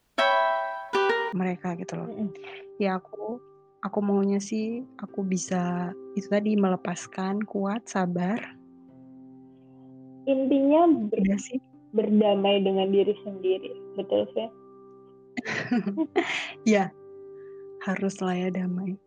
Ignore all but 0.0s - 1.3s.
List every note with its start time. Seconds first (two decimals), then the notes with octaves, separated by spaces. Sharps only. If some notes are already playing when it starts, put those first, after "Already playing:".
0.18 C#5 E5 G5 B5
0.93 G4 B4
1.09 A#4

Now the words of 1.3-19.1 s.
mereka gitu loh. -hmm. Ya aku aku maunya sih aku bisa itu tadi melepaskan kuat sabar intinya ber ya sih berdamai dengan diri sendiri betul sih ya harus lah ya damai